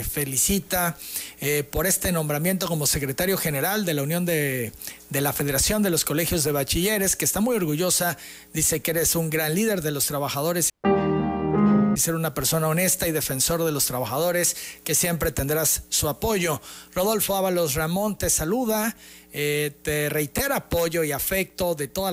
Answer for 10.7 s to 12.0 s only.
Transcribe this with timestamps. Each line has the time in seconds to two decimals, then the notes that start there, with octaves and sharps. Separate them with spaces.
10.84 D#2 G3 G4
11.02 D#3
11.19 D#2
11.37 D#3
11.53 C#2 G#3 G#4
11.71 C3 F3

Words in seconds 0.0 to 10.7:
felicita eh, por este nombramiento como secretario general de la Unión de, de, la Federación de los Colegios de Bachilleres, que está muy orgullosa, dice que eres un gran líder de los trabajadores